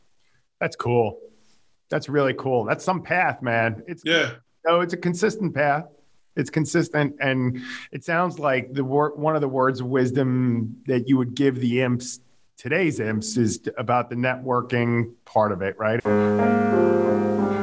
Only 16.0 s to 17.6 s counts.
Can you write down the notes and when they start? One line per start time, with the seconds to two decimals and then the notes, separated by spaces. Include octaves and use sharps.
16.05 G#2 G#4
16.39 A#3
16.72 F3 G4
17.06 G#2
17.39 G3